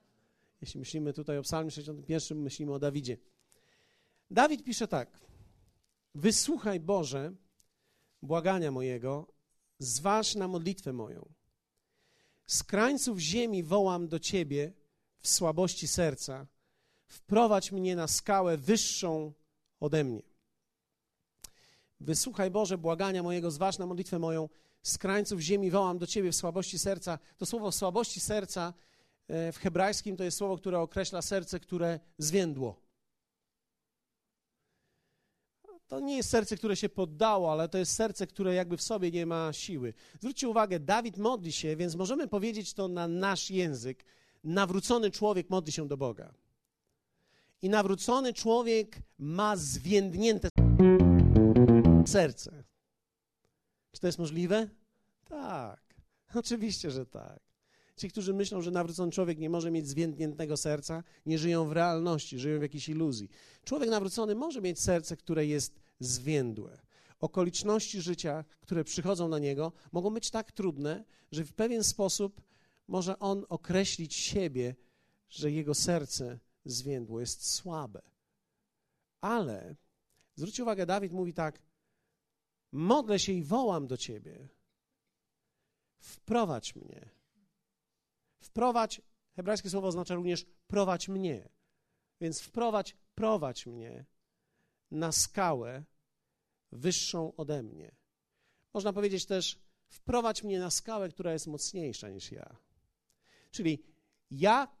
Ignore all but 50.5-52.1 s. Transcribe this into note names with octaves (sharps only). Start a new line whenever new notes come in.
A#1
F#3
F2
F1
A2
B2
A#2
E2